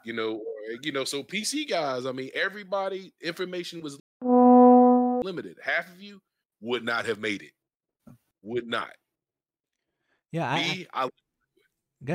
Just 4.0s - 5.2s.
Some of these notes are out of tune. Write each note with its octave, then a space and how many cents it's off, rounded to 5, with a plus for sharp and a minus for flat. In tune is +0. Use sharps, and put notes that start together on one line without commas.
B3 +5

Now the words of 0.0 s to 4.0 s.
You know, or, you know, so PC guys, I mean, everybody information was